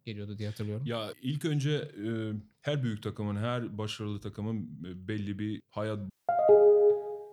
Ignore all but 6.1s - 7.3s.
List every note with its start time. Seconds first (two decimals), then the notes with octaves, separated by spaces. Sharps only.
6.29 F5
6.39 D#5
6.49 G#4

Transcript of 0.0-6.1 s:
geliyordu diye hatırlıyorum. Ya ilk önce e, her büyük takımın, her başarılı takımın e, belli bir hayat